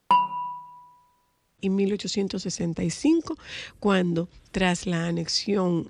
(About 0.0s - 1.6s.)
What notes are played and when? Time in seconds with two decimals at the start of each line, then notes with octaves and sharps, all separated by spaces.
0.11 B5